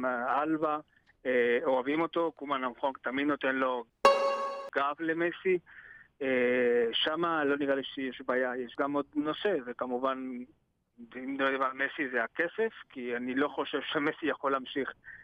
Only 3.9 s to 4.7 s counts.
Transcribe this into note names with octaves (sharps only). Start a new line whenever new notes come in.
C#5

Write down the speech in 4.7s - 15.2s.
גב למסי. שמה לא נראה לי שיש בעיה, יש גם עוד נושא, וכמובן, אם נדבר על מסי זה הכסף, כי אני לא חושב שמסי יכול להמשיך